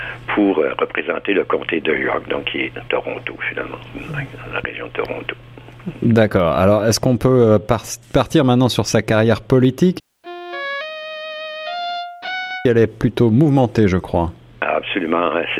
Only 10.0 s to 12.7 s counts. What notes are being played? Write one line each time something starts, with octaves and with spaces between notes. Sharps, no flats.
F4
C#5
D#5
F5
F#5